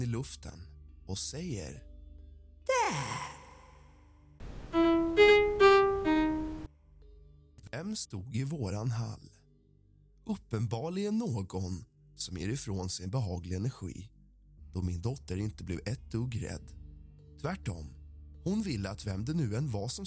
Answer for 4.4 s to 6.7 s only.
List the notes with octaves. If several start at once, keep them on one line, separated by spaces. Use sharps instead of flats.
E4
G#4
G4
D#4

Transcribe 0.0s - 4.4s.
i luften och säger Där!